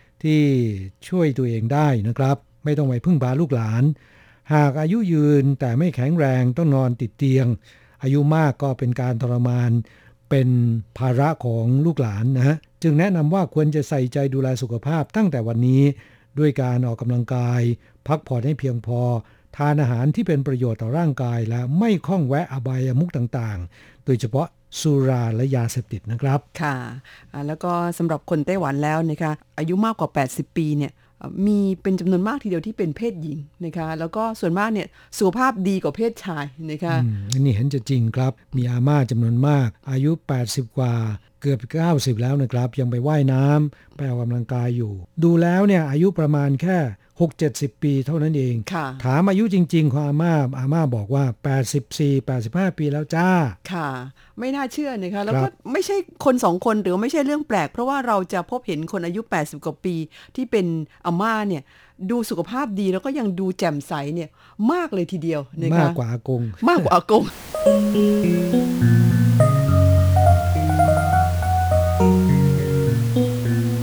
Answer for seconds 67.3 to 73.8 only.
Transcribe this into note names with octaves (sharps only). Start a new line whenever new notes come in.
D#5
G#3 C#5
G#3
F3
B3
A#2
A#2
C#3 D#5
F#2
F#2
F#5
F2 F5
D#3
F#5
F5
F2 D#5
F5
F2 F#5
F2 F#5
F2 D#5
F#3 A#4
C#3
C#3
A#2
B3
A#2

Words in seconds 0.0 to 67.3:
ที่ช่วยตัวเองได้นะครับ ไม่ต้องไปพึ่งพาลูกหลานหากอายุยืนแต่ไม่แข็งแรงต้องนอนติดเตียงอายุมากก็เป็นการทรมานเป็นภาระของลูกหลานนะฮะ จึงแนะนำว่าควรจะใส่ใจดูแลสุขภาพตั้งแต่วันนี้ด้วยการออกกำลังกายพักผ่อนให้เพียงพอทานอาหารที่เป็นประโยชน์ต่อร่างกาย และไม่ข้องแวะอบายามุขต่างๆ โดยเฉพาะสุราและยาเสพติดนะครับ ค่ะ อ่าแล้วก็สำหรับคนไต้หวันแล้วนะคะอายุมากกว่า 80 ปีเนี่ยอ่ามีเป็นจำนวนมากทีเดียวที่เป็นเพศหญิงนะคะ แล้วก็ส่วนมากเนี่ยสุขภาพดีกว่าเพศชายนะคะอืมอันนี้เห็นจะจริงครับ มีอาม่าจำนวนมาก อายุ 80 กว่า เกือบ 90 แล้วนะครับ ยังไปว่ายน้ำไปออกกำลังกายอยู่ ดูแล้วเนี่ยอายุประมาณแค่ 6-70 ปีเท่านั้นเองค่ะถามอายุจริง ๆ ของอาม่าอาม่าบอกว่า 84 85 ปีแล้วจ้า ค่ะ ไม่น่าเชื่อนะคะแล้วครัก็บไม่ใช่คนสองคนหรือว่าไม่ใช่เรื่องแปลก เพราะว่าเราจะพบเห็นคนอายุ 80 กว่าปี ที่เป็นอาม่าเนี่ยดูสุขภาพดีแล้วก็ยังดูแจ่มใสเนี่ยมากเลยทีเดียวนะคะมากกว่าอากง มากกว่าอากง